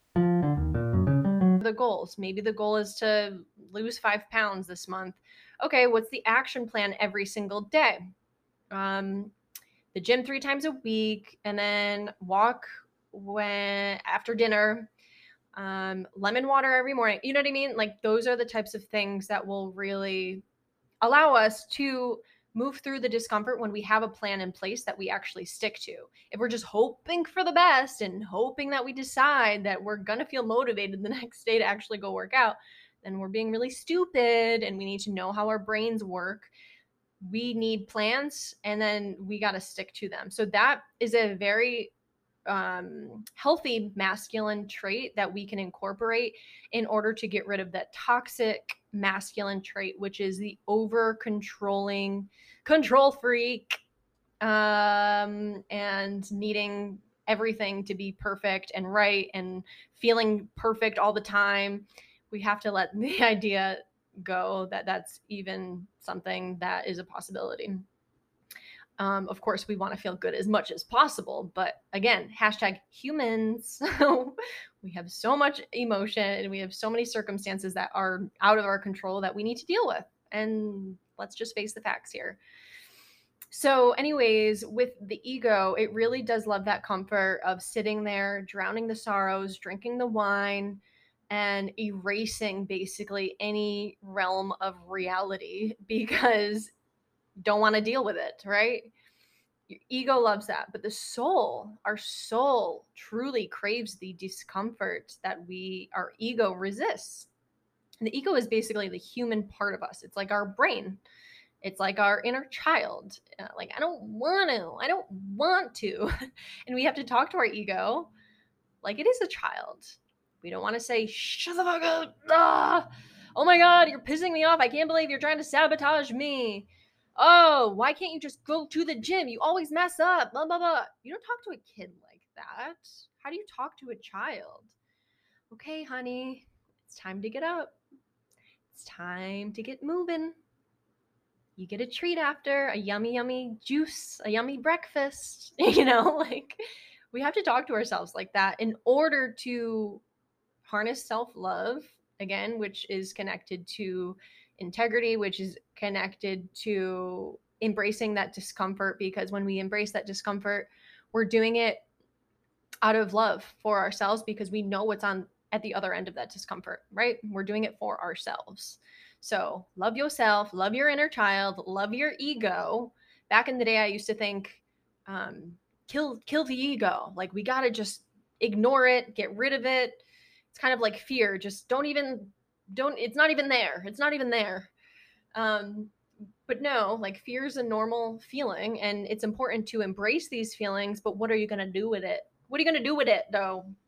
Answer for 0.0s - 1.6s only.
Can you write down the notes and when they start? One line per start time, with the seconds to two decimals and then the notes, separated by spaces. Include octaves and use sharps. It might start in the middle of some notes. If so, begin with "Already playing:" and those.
0.16 F3
0.43 D3
0.57 D#2
0.74 A#2
0.93 F#2
1.07 C#3
1.25 G3
1.41 F#3